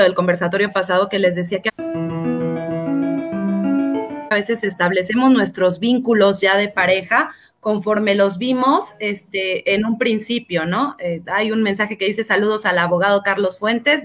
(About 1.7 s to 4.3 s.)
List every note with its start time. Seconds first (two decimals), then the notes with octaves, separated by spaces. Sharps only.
1.79 E4
1.94 E3
2.10 E3
2.24 B3
2.40 E3
2.56 E4
2.71 E3
2.86 C#4
3.02 E4
3.18 E4
3.32 G3
3.48 E4
3.64 C#4
3.79 E4
3.94 A4
4.10 D4